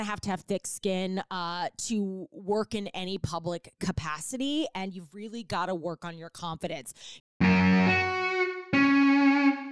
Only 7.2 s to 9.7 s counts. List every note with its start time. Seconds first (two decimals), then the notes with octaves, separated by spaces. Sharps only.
7.41 F#2 A#4
7.87 F#4
8.73 C#4